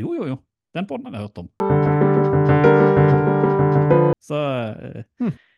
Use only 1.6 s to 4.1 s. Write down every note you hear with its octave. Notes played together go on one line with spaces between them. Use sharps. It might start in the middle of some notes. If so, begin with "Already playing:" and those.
Already playing: G3 A4
D3
D3
G3
G3
D3
D3
G3 A#4
G3
D3
D3
G3
G3
D3
D3
F3 B4